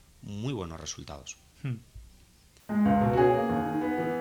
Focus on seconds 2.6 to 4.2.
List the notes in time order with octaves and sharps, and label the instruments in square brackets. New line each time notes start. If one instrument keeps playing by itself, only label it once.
[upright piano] G#3
C#2
B2
F#4
C#4 G#4
A#3
D#2
D#3
B3
E3